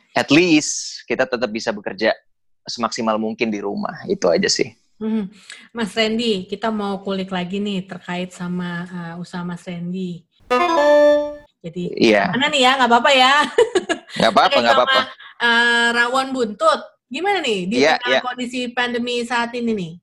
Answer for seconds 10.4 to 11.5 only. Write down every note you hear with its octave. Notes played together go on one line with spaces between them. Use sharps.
B3
F4
E4
D4